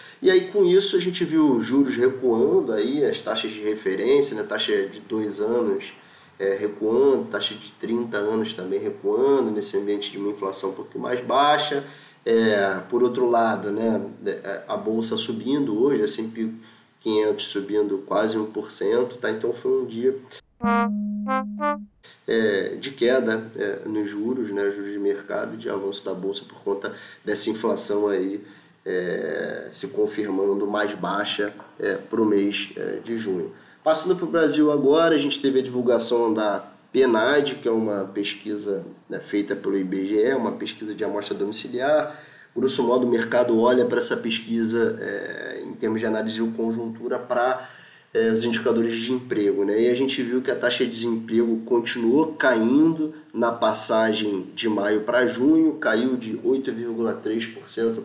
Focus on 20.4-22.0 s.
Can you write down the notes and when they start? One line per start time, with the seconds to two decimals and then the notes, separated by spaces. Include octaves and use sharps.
20.63 G#3 A#3
21.28 C4
21.61 D4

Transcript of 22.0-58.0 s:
é, de queda é, nos juros, né, juros de mercado, de avanço da bolsa por conta dessa inflação aí é, se confirmando mais baixa é, para o mês é, de junho. Passando para o Brasil agora, a gente teve a divulgação da PNAD, que é uma pesquisa né, feita pelo IBGE, uma pesquisa de amostra domiciliar, grosso modo, o mercado olha para essa pesquisa é, em termos de análise de conjuntura para é, os indicadores de emprego. Né? E a gente viu que a taxa de desemprego continuou caindo na passagem de maio para junho, caiu de 8,3%